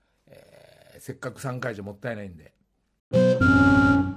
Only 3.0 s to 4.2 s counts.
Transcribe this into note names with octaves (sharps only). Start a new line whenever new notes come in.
B2 F#3 B3 C5
E1 A1 F#2 C4 C#4 F6